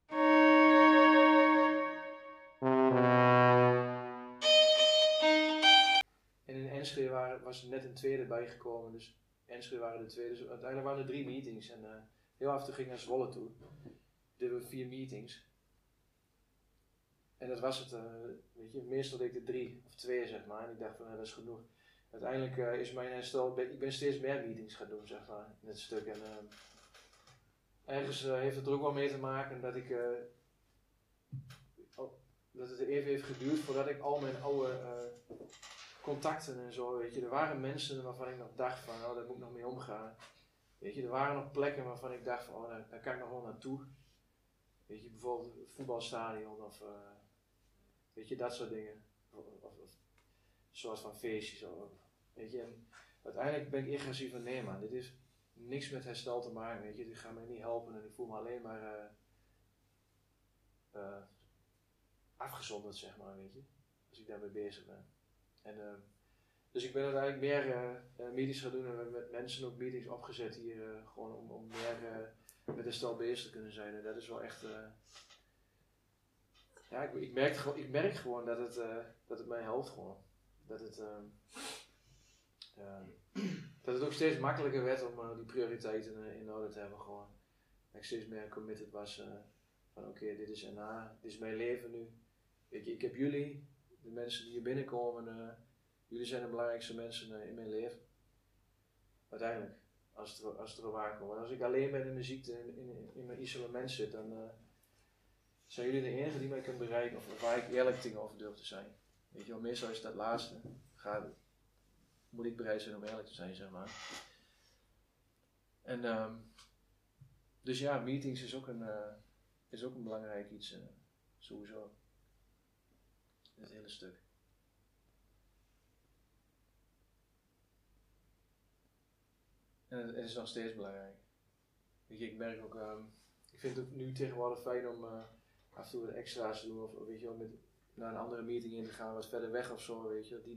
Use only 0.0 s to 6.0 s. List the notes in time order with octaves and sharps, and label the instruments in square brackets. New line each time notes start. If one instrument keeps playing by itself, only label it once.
[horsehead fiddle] D#4 C#5
[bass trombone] C3
B2
[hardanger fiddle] D#5
D#5
D#4
G5